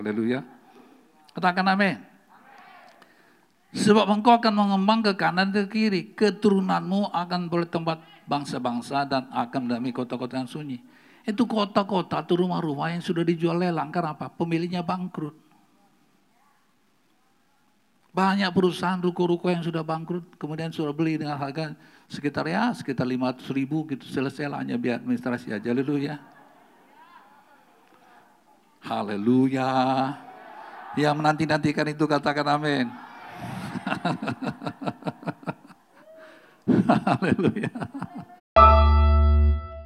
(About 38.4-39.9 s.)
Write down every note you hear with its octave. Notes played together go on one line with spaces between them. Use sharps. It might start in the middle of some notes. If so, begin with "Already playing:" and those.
D2 E5 A5 D6 E6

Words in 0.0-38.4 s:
haleluya. Katakan amin. Sebab engkau akan mengembang ke kanan ke kiri. Keturunanmu akan bertempat bangsa-bangsa dan akan mendampingi kota-kota yang sunyi. Itu kota-kota atau rumah-rumah yang sudah dijual lelang karena apa? Pemiliknya bangkrut. Banyak perusahaan ruko-ruko yang sudah bangkrut, kemudian sudah beli dengan harga sekitar ya sekitar 500 ribu gitu selesai lah hanya biar administrasi aja. Haleluya. Haleluya. Yang menanti-nantikan itu katakan amin. Haleluya.